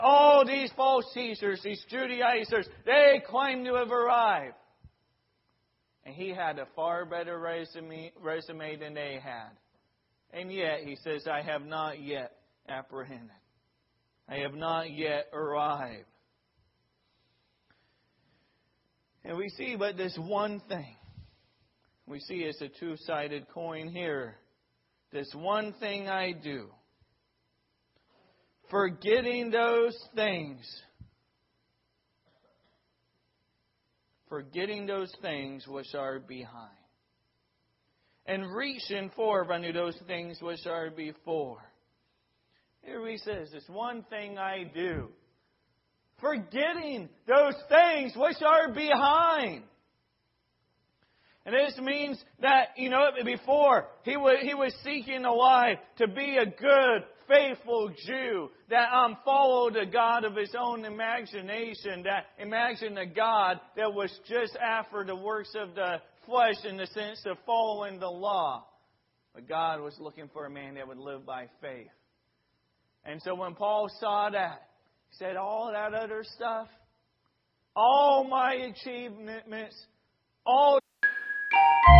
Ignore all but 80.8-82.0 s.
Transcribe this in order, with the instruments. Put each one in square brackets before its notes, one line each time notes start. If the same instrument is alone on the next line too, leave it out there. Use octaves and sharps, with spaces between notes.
[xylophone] G#6
G5 A#5 D7
[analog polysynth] C#2 C6 [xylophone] F5 B6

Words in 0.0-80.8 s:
all these false teachers, these Judaizers, they claim to have arrived. And he had a far better resume, resume than they had. And yet, he says, I have not yet apprehended. I have not yet arrived. And we see but this one thing we see it's a two sided coin here. This one thing I do, forgetting those things forgetting those things which are behind, and reaching forward unto those things which are before. Here he says, This one thing I do, forgetting those things which are behind. And this means that, you know, before he was, he was seeking a life to be a good, faithful Jew that um, followed a God of his own imagination, that imagined a God that was just after the works of the flesh in the sense of following the law. But God was looking for a man that would live by faith. And so when Paul saw that, he said, All that other stuff, all my achievements, all